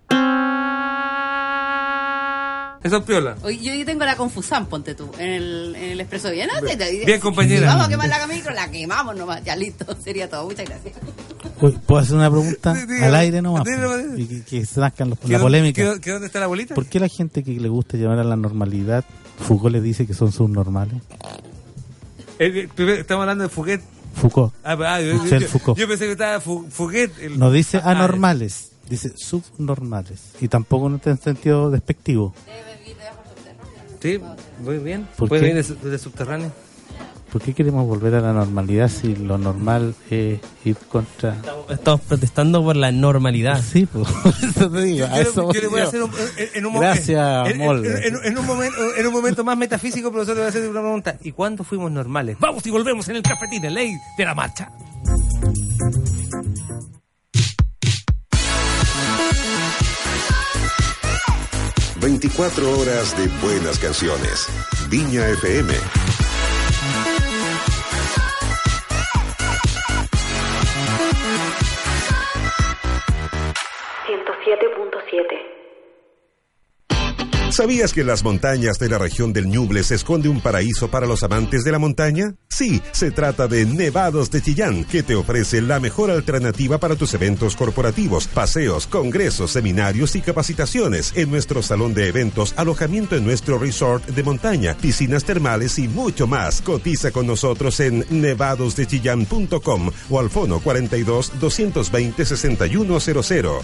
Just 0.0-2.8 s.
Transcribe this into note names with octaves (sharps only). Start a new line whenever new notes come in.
C4 C#4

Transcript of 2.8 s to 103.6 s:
Eso es piola. Yo, yo tengo la confusión, ponte tú, en el, en el expreso bien. ¿no? Bien, compañera. Si vamos a quemar la micro, la quemamos nomás. Ya listo, sería todo. Muchas gracias. Uy, ¿Puedo hacer una pregunta Sí, dígame. al aire nomás? Dígame, pues? que, que se nazcan los- ¿Qué la dónde- polémica. qué- qué dónde está la bolita? ¿Por qué la gente que le gusta llevar a la normalidad, Foucault le dice que son subnormales? Primero, estamos hablando de Fouquet. Foucault Ah, ah, yo, Michel yo- Foucault. yo pensé que estaba Fouquet. el- no dice Ah, anormales, dice subnormales. Y tampoco no en sentido despectivo. Sí, muy bien. ¿Por Puede qué? venir de, de subterráneo. ¿Por qué queremos volver a la normalidad si lo normal es ir contra... Estamos protestando por la normalidad. Sí, pues, eso te digo. a Yo, eso yo le voy a hacer un, en, en un mo- Gracias, en, en- Molde. en- en un momento, en un momento más metafísico, profesor, le voy a hacer una pregunta. ¿Y cuándo fuimos normales? Vamos y volvemos en el cafetín, en ley de la marcha. 24 horas de buenas canciones. Viña FM. ¿Sabías que en las montañas de la región del Ñuble se esconde un paraíso para los amantes de la montaña? Sí, se trata de Nevados de Chillán, que te ofrece la mejor alternativa para tus eventos corporativos, paseos, congresos, seminarios y capacitaciones en nuestro salón de eventos, alojamiento en nuestro resort de montaña, piscinas termales y mucho más. Cotiza con nosotros en nevadosdechillán.com o al fono 42 220 6100.